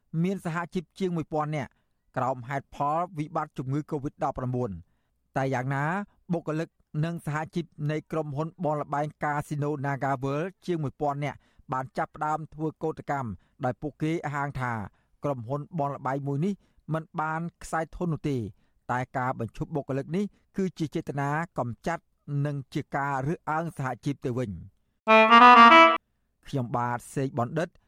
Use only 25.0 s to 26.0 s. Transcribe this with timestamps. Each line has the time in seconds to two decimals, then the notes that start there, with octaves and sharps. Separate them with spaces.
25.09 A3
25.30 A#3
25.40 B3
25.55 A#3
25.70 E4